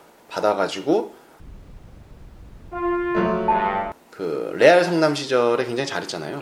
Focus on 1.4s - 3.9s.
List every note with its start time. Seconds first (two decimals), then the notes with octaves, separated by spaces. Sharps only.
2.72 F4
3.15 F3 F#3 A3
3.48 G2 A5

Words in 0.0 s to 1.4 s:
받아가지고